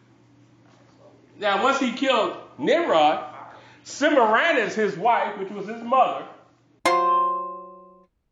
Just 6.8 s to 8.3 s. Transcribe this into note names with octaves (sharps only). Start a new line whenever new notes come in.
F#3 F4 C5 C6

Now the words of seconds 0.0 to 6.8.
Now, once he killed Nimrod, Semiramis, his wife, which was his mother,